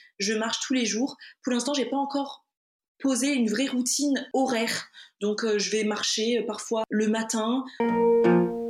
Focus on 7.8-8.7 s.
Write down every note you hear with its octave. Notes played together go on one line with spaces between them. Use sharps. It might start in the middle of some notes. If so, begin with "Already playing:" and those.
Already playing: A#3 A#4
B1
A#2 F3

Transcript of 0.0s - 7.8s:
Je marche tous les jours. Pour l'instant, j'ai pas encore poser une vraie routine horaire. Donc euh, je vais marcher euh, parfois le matin,